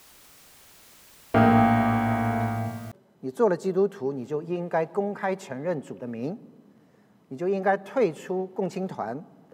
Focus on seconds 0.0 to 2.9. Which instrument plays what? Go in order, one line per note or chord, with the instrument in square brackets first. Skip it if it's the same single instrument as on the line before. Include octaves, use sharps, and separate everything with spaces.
[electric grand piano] A#1 A3 D#6 [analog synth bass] A2 [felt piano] A#3 [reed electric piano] E5 G5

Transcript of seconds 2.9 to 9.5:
你做了基督徒，你就应该公开承认主的名，你就应该退出共青团，